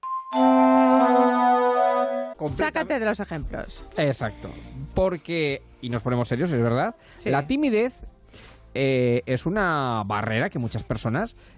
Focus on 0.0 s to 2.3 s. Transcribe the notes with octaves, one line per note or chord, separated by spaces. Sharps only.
C6
C4 E5 F#5 A5
B3
C#5 E5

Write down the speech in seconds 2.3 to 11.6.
Sácate de los ejemplos. Exacto. Porque, y nos ponemos serios, es verdad, Sí. la timidez eh, es una barrera que muchas personas